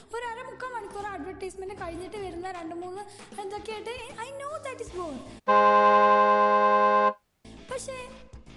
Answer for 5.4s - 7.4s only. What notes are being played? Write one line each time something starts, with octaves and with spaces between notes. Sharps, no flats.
G#3 C5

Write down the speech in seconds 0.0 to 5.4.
ഒരു അര മുക്കാൽ മണിക്കൂർ അഡ്വർടൈസ്മെന്റ് കഴിഞ്ഞിട്ട് വരുന്ന രണ്ട് മൂന്ന് എന്തൊക്കെയായിട്ട്? I know that is bore